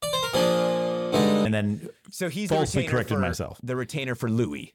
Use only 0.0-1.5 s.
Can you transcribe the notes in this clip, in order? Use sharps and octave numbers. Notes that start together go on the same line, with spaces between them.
D5
C5
A#4
A#2 F3 A#3 D4 G#4
G2 D3 G#3 D#4